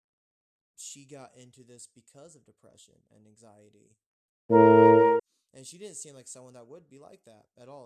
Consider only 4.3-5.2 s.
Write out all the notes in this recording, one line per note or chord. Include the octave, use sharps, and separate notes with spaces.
A2 A#4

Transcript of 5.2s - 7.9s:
And she didn't seem like someone that would be like that at all.